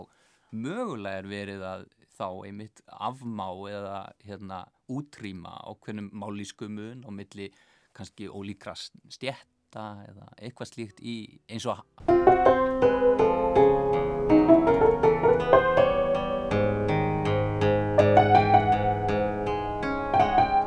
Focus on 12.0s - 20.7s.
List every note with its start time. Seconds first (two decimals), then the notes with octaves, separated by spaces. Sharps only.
12.08 C4 F4
12.27 F#4
12.45 C4 C5
12.82 G#3 B4
13.19 F3 A4
13.56 C#3 G#4
13.93 E2
14.29 F#3 D#4
14.48 E4
14.67 C#3 A#4
14.81 A4
14.85 A#4
15.03 E3 A4
15.23 A#4
15.28 B4
15.40 B3
15.53 C5
15.77 G3 C#5
16.14 G3
16.51 G#2
16.88 D#3
17.25 G#2
17.61 G#2
17.98 G#2 D5
18.17 F#5
18.35 E3 G5
18.54 F#5
18.72 G#2
19.08 G#2
19.46 G#3
19.83 C#4
20.14 G5
20.20 G#3 F#5
20.38 G5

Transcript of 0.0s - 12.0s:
Og mögulega er verið að þá einmitt afmá eða hérna útrýma ákveðnum málískumun og milli kannski ólíkra stjætta eða eitthvað slíkt í, eins og